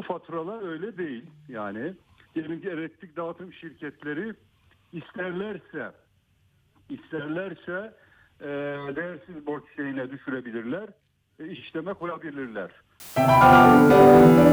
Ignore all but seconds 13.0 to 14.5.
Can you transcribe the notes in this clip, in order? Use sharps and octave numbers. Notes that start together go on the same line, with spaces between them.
C3 E5 G5
G5 B5
F3 B3 D6 F6
D6 F6
D3
G3 B3 D4
E3
D4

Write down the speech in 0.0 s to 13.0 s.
faturalar öyle değil. Yani diyelim ki elektrik dağıtım şirketleri isterlerse isterlerse e, değersiz borç şeyine düşürebilirler. E, işleme koyabilirler.